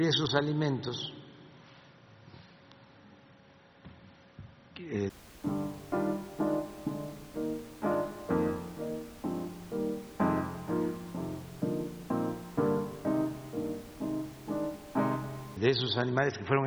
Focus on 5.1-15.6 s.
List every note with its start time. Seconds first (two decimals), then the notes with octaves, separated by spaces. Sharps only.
5.44 G2 D3 G3
5.92 D#3 G3 D4 F4
6.39 D#3 G#3 D4 F4
6.86 D3 G#3 D4
7.34 G#2 D#3 A#3 D#4
7.82 G#2 D#3 G#3 D4 F4
8.29 F2 D#3 A#3
8.77 D#3 A#3 D#4
9.24 G2 F3 G#3 C4
9.72 D#3 G3 A#3
10.20 F2 C3 D#3 G#3 C4
10.68 G#2 F3 A#3
11.14 F2 C3 D#3
11.62 D3 F3 A#3 D#4
12.10 A#2 F3 C4 D#4
12.57 G2 D3 G3 A#3 D4
13.05 C3 D#3 G#3 D#4
13.53 G2 D#3 A#3
14.00 C3 D#3 G#3 D#4
14.47 D#3 G#3 D4
14.95 C3 D#3 G#3 D#4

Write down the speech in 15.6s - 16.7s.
de esos animales que fueron